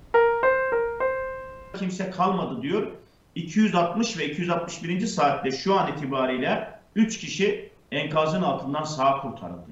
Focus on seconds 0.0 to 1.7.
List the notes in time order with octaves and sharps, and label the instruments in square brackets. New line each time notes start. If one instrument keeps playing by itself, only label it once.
[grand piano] A#4
C5
A#4
C5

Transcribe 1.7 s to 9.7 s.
kimse kalmadı diyor. 260 ve 261. saatte şu an itibariyle 3 kişi enkazın altından sağ kurtarıldı